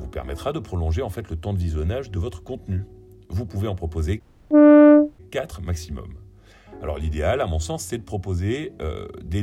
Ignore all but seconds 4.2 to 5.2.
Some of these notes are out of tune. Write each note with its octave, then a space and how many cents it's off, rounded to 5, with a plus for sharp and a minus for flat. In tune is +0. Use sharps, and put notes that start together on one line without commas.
D4 +20